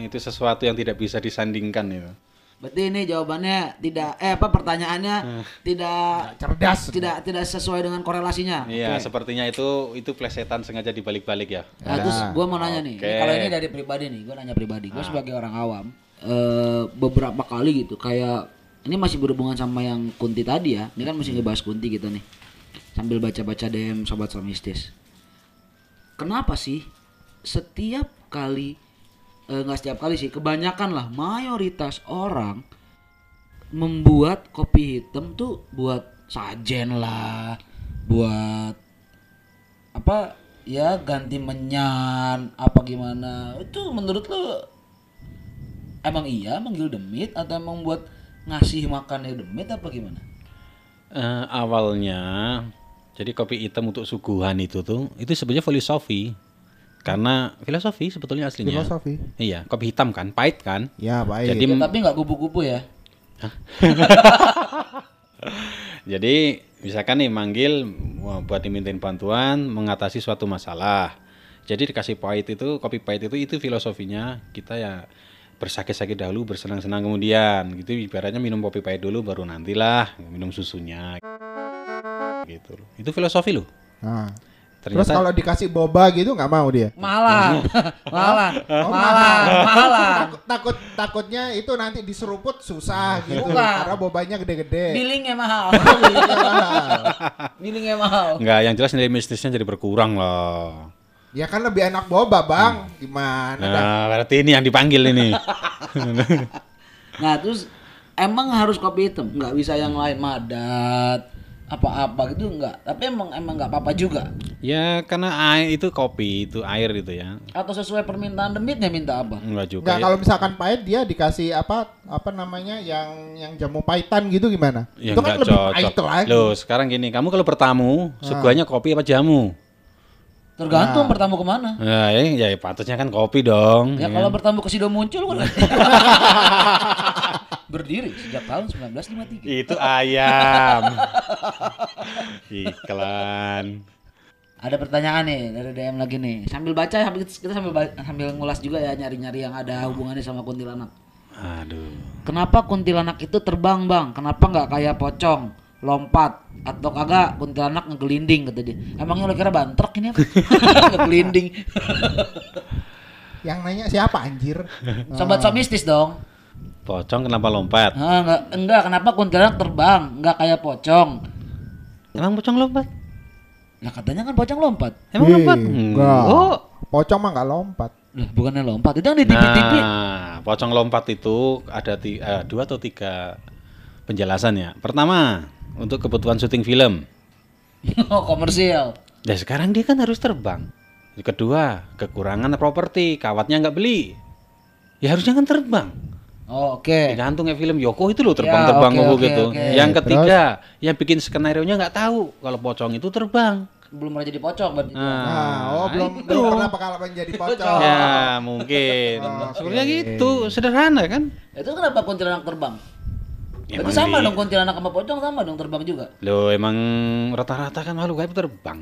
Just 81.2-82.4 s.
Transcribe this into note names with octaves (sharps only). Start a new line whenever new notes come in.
A3
A3
C#4
F#4
A3
A3
C#4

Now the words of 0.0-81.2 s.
itu sesuatu yang tidak bisa disandingkan itu. Berarti ini jawabannya tidak eh apa pertanyaannya tidak Cerdas. tidak tidak sesuai dengan korelasinya. Iya, sepertinya itu itu plesetan sengaja dibalik-balik ya. Nah, terus gue mau nanya nih, Oke. ini kalau ini dari pribadi nih, gue nanya pribadi, gue sebagai orang awam, eh beberapa kali gitu, kayak ini masih berhubungan sama yang Kunti tadi ya, ini kan mesti ngebahas Kunti kita nih, sambil baca-baca DM sobat somistis. Kenapa sih setiap kali, eh, nggak setiap kali sih, kebanyakan lah mayoritas orang membuat kopi hitam tuh buat sajen lah, buat apa ya ganti menyan apa gimana itu menurut lo emang iya manggil demit atau emang buat ngasih makannya demit apa gimana Eh, awalnya jadi kopi hitam untuk suguhan itu tuh itu sebenarnya filosofi. Karena filosofi sebetulnya aslinya. Filosofi. Iya, kopi hitam kan, pahit kan? Ya, baik. Jadi Ya, tapi nggak kupu-kupu ya Jadi misalkan nih manggil buat dimintain bantuan mengatasi suatu masalah. Jadi dikasih pahit itu kopi pahit itu itu filosofinya kita ya bersakit-sakit dahulu bersenang-senang kemudian gitu ibaratnya minum kopi pahit dulu baru nantilah minum susunya